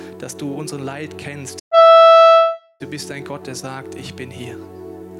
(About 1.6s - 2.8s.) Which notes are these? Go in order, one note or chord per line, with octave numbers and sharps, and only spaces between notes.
E5